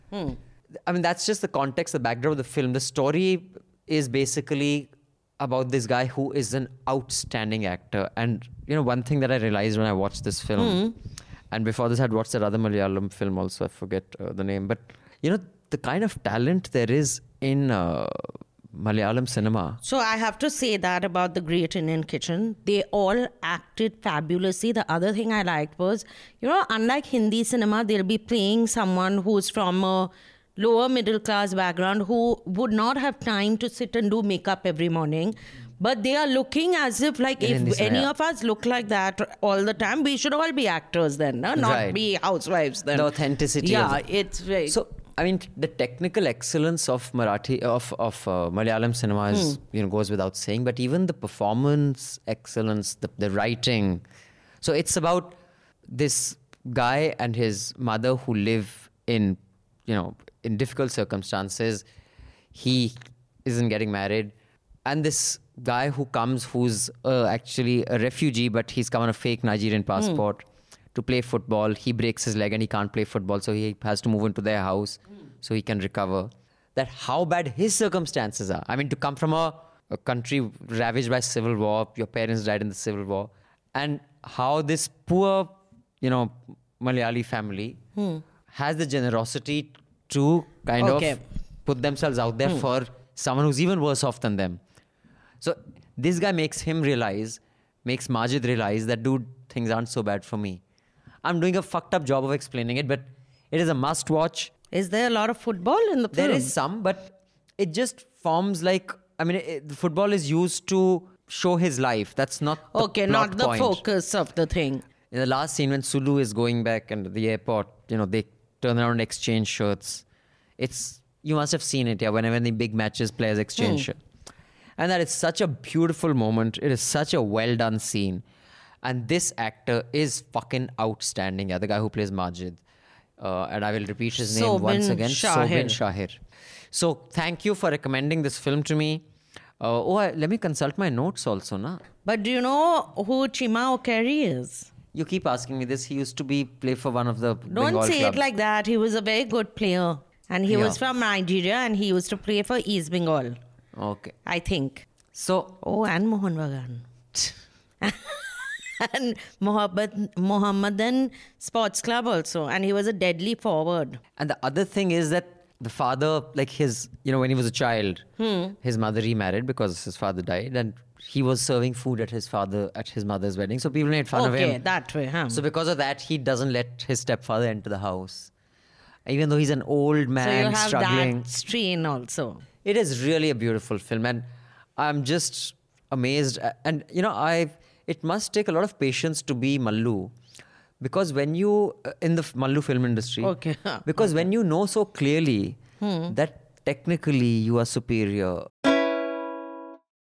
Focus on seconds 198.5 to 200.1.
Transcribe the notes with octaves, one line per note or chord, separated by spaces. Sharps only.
C#4 E4 B4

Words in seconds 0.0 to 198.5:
Hmm. I mean, that's just the context, the background of the film. The story is basically about this guy who is an outstanding actor. And you know, one thing that I realized when I watched this film, hmm. And before this, I'd watched that other Malayalam film also. I forget uh, the name, but you know, the kind of talent there is in uh, Malayalam cinema. So I have to say that about the Great Indian Kitchen. They all acted fabulously. The other thing I liked was, you know, unlike Hindi cinema, they'll be playing someone who's from a lower middle class background who would not have time to sit and do makeup every morning. But they are looking as if, like, if any yeah. of us look like that all the time, we should all be actors then, no? not Right. be housewives then. The authenticity Yeah, it's very. So I mean, the technical excellence of Marathi of of uh, Malayalam cinema is you know goes without saying. But even the performance excellence, the the writing. So it's about this guy and his mother who live in you know in difficult circumstances. He isn't getting married, and this guy who comes who's uh, actually a refugee, but he's come on a fake Nigerian hmm. passport to play football. He breaks his leg and he can't play football, so he has to move into their house hmm. so he can recover. That how bad his circumstances are. I mean, to come from a, a country ravaged by civil war, your parents died in the civil war, and how this poor, you know, Malayali family hmm. has the generosity to kind Okay. of put themselves out there for someone who's even worse off than them. So this guy makes him realize, makes Majid realize that dude, things aren't so bad for me. I'm doing a fucked up job of explaining it, but it is a must watch. Is there a lot of football in the film? There is some, but it just forms like I mean, it, the football is used to show his life. That's not the Okay, not the point. focus of the thing. In the last scene when Sulu is going back and the airport, you know, they turn around and exchange shirts. It's you must have seen it, yeah. Whenever the big matches, players exchange hmm. shirt, and that is such a beautiful moment. It is such a well done scene, and this actor is fucking outstanding. Yeah, the guy who plays Majid, uh, and I will repeat his name once again, Shahir. Soubin Shahir. So thank you for recommending this film to me. Uh, oh, I, let me consult my notes also, na. But do you know who Chima Okorie is? You keep asking me this. He used to be play for one of the Don't Bengal say clubs. it like that. He was a very good player. And he was from Nigeria and he used to play for East Bengal, Okay. I think. So Oh, and Mohan Bagan. and Mohammed, Mohammedan Sports Club also. And he was a deadly forward. And the other thing is that the father, like his, you know, when he was a child, Hmm. his mother remarried because his father died, and he was serving food at his father at his mother's wedding. So people made fun of him. okay, that way, huh? So because of that, he doesn't let his stepfather enter the house, even though he's an old man So you have struggling. that strain also. It is really a beautiful film, and I'm just amazed. And you know, I it must take a lot of patience to be Mallu, because when you uh, in the Mallu film industry, Okay. because when you know so clearly Hmm. that technically you are superior,